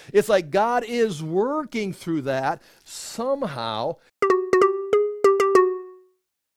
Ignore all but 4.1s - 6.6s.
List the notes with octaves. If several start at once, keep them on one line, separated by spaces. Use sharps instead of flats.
G4
F#4
F#4
G4
G#4
G4
G4
F#4